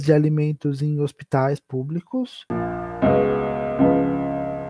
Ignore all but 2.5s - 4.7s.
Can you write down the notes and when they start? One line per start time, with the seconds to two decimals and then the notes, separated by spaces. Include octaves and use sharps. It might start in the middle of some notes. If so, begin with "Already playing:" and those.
Already playing: A#1 A#2 F3
3.02 C#2 B2 G#3 B3
3.79 C#2 C#3 F3 B3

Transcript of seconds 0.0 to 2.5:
de alimentos em hospitais públicos